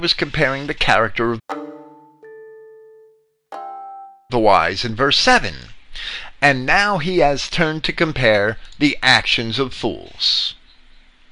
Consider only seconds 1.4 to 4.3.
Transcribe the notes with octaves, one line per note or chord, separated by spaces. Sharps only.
D3 D#3 D4 A5
A4 A6
G#3 F4 G5 E6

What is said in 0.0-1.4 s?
was comparing the character of